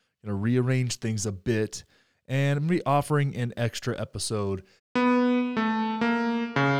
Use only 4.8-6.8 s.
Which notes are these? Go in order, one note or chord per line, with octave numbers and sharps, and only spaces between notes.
B3
A3
A#3
C#3